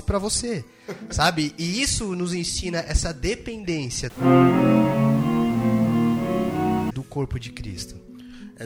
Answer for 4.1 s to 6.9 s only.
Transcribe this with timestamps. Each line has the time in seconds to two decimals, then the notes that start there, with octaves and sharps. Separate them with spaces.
4.19 C3 F3 C4 F4
4.52 C3 F#3 A3 D#4
4.85 C#3 A3 C#4
5.18 D#3 A#3 F4
5.50 A#2 F3 A3 C4
5.83 D#3 A#3 F4
6.16 D#3 F#3 A3 C#4 F4
6.49 F#2 D#3 A3 D#4 F#4